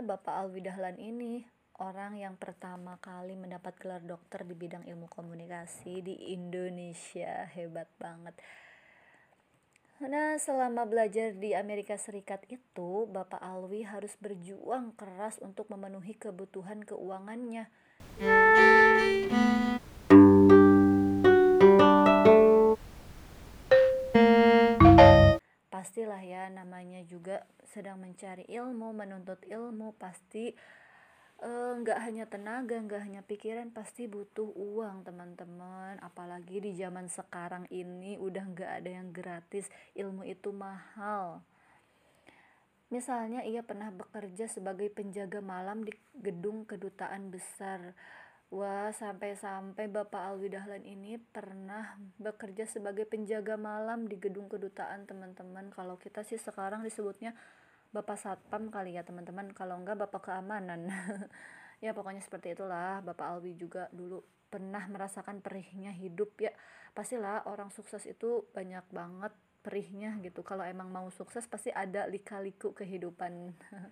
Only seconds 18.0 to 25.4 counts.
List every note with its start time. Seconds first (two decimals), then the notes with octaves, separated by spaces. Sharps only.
18.20 G3 A4
18.54 A3 G4 A#4
18.96 G4
19.29 A3 B3
20.10 G2
20.49 G4
21.24 F#4
21.61 G3
21.79 D4
22.06 E5
22.25 A3
23.71 C5
24.15 A3 A#3
24.80 F#1 C#2 G2 E4 F5
24.98 C#5 D#5 F5 A5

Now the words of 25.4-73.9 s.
Pastilah ya, namanya juga sedang mencari ilmu, menuntut ilmu, pasti nggak uh, hanya tenaga, nggak hanya pikiran, pasti butuh uang teman-teman. Apalagi di zaman sekarang ini udah nggak ada yang gratis, ilmu itu mahal. Misalnya ia pernah bekerja sebagai penjaga malam di gedung kedutaan besar. Wah, sampai-sampai Bapak Alwi Dahlan ini pernah bekerja sebagai penjaga malam di gedung kedutaan teman-teman. Kalau kita sih sekarang disebutnya bapak satpam kali ya teman-teman. Kalau enggak bapak keamanan. Ya pokoknya seperti itulah. Bapak Alwi juga dulu pernah merasakan perihnya hidup. Ya pastilah orang sukses itu banyak banget perihnya gitu. Kalau emang mau sukses pasti ada lika-liku kehidupan.